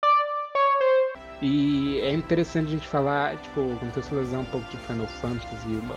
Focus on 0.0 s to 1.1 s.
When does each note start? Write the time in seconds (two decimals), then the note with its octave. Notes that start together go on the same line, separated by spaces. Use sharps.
0.03 D5
0.55 C#5
0.81 C5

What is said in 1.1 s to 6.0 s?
E é interessante a gente falar, tipo, contextualizar um pouco de Final Fantasy